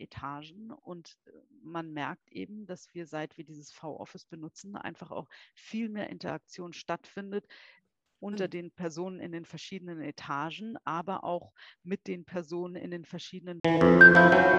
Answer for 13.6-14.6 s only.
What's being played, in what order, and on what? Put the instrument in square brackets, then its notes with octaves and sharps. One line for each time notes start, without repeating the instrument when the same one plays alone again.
[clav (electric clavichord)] E3
F2
[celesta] G6
[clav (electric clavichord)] F3 E4
F#3 C#4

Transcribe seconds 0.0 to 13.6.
Etagen und äh, man merkt eben, dass wir, seit wir dieses V-Office benutzen, einfach auch viel mehr Interaktion stattfindet unter den Personen in den verschiedenen Etagen, aber auch mit den Personen in den verschiedenen